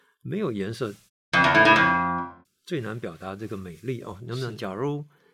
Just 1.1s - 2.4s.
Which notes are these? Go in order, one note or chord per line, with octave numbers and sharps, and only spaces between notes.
F2
E2
A2
A2
F2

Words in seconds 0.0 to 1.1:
没有颜色